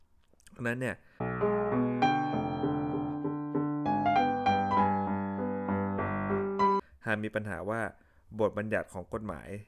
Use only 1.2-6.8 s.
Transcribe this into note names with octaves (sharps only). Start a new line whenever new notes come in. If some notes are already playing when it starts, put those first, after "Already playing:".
Already playing: B1
G#3
B2
D3 G5
F1
D3
D3
D3
D3
G#1 G#5
F5
B3 G5
G2 G5
B5
G2 G#5
G2
B3
G2
G1
G3
G3 B5